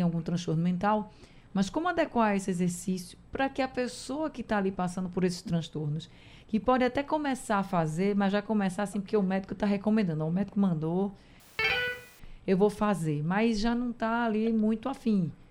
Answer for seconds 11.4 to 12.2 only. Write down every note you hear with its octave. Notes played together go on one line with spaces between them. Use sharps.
A4
G5
B4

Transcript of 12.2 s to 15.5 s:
eu vou fazer, mas já não está ali muito afim.